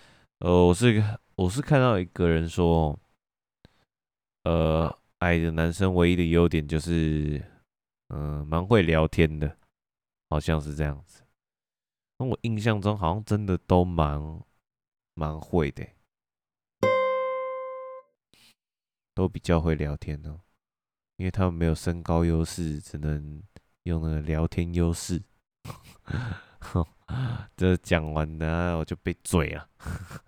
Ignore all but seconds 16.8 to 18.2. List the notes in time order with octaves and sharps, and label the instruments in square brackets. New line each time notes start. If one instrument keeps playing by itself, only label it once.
[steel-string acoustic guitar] C5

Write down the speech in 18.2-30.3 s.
都比较会聊天哦，因为他们没有身高优势，只能用那个聊天优势。这讲完呢，我就被嘴了，